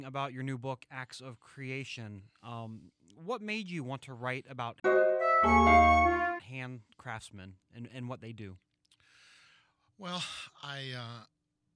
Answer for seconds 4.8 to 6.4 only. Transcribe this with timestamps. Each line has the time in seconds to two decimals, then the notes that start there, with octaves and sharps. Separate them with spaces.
4.84 F#4 C5 D#5
5.20 E5
5.44 D#2 G#4 A4 C#6
5.67 D#4 F5
6.04 F4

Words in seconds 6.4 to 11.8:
hand craftsmen and, and what they do? Well, I uh,